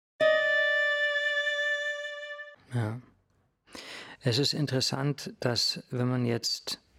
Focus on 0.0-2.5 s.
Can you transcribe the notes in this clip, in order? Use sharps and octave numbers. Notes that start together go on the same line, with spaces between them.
D5 D#5